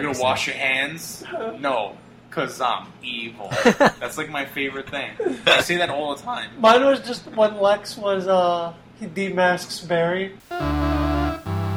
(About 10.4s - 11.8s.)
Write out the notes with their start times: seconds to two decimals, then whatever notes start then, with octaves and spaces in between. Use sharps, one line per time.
10.51 F4
10.60 D2 D3 E4
10.82 E4
10.92 D#4
11.03 E4
11.15 F4
11.25 E4
11.46 G2 E3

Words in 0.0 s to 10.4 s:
You're gonna episode. wash your hands? No, cause I'm evil. That's like my favorite thing. I say that all the time. Mine was just when Lex was uh he demasks Barry.